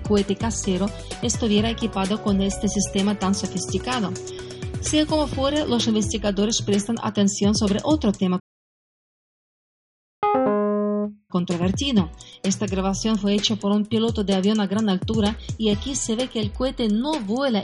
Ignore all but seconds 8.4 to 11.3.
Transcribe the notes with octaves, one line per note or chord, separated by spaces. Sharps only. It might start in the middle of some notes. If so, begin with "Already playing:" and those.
G#4
C4
G#3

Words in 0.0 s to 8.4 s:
cohete casero estuviera equipado con este sistema tan sofisticado. Sea como fuere, los investigadores prestan atención sobre otro tema